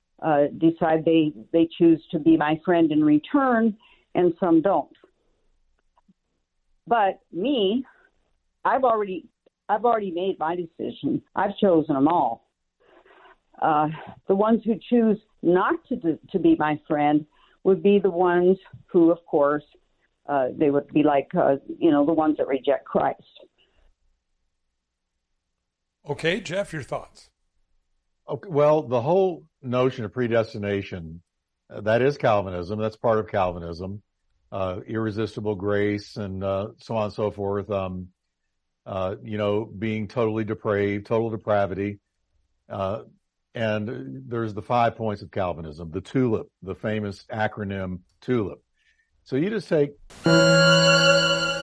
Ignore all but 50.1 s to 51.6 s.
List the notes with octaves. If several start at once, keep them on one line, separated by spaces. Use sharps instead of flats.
E3 C#5 F6 F#6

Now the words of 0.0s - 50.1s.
uh, decide they they choose to be my friend in return, and some don't. But me, I've already I've already made my decision. I've chosen them all. Uh, the ones who choose not to to be my friend would be the ones who, of course, uh, they would be like, uh, you know, the ones that reject Christ. Okay, Jeff, your thoughts? Okay, well, the whole notion of predestination, that is Calvinism. That's part of Calvinism. Uh, irresistible grace and uh, so on and so forth. Um, uh, you know, being totally depraved, total depravity. And there's the five points of Calvinism, the TULIP, the famous acronym TULIP. So you just take,